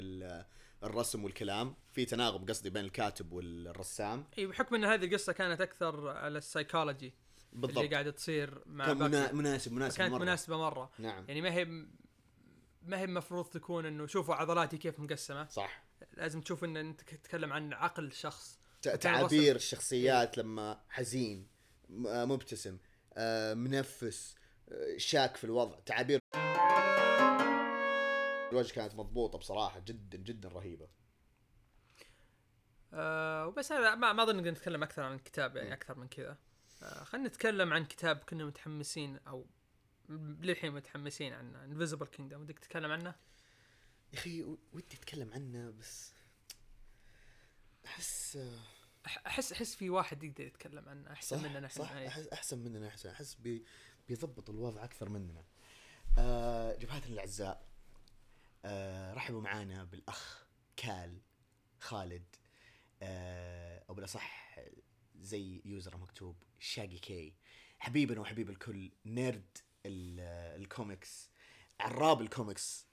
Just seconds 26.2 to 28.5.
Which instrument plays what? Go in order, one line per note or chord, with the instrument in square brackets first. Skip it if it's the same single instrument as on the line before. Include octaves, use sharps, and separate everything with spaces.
[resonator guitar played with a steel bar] D#3 [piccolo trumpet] C5
[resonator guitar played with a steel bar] F3
[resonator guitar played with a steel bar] G#3 [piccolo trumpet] C#5
[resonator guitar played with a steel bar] G3
G3 A#3
G#3 C4
A#3 C#4
[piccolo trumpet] C#5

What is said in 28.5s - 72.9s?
الوجه كانت مضبوطة بصراحة جدا جدا رهيبة. آه وبس هذا ما ما أظن نقدر نتكلم أكثر عن الكتاب يعني أكثر من كذا. آه خلينا نتكلم عن كتاب كنا متحمسين أو للحين متحمسين عنه Invisible Kingdom ودك تتكلم عنه؟ يا أخي ودي أتكلم عنه بس أحس آه، احس أحس في واحد يقدر يتكلم عنه أحسن صح مننا إحنا صح إيه. أحس أحسن مننا احسن أحس بي بيضبط الوضع أكثر مننا. آه جبهاتنا الأعزاء آه رحبوا معانا بالأخ كال خالد آه أو بالأصح زي user مكتوب شاقي كي. حبيبنا وحبيب الكل nerd. الكوميكس عراب الكوميكس